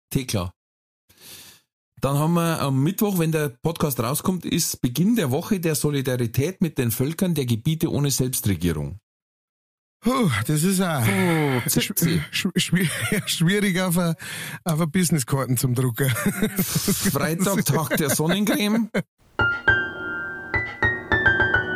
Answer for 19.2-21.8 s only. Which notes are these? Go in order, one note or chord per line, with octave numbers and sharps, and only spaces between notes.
F6
G6
B6
A#6
A6
G6
G6
F#6